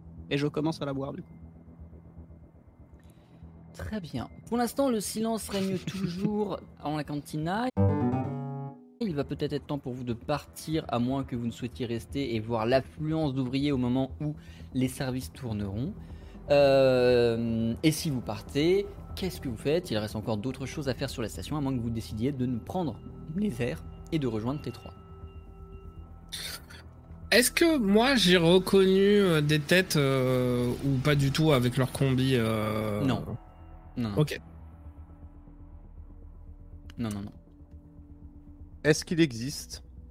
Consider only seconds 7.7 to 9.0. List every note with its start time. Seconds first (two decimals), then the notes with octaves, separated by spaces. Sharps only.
7.77 G2
7.89 D3
8.00 B2
8.12 C3
8.24 C#3